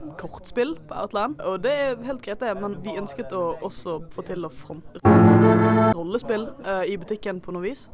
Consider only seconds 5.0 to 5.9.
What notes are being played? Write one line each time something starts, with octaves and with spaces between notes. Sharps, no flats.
A2 C#3 F3 G#3 C#4
D3 D4
A3 A4
A3 A4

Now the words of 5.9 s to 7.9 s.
rollespill uh, i butikken på noe vis.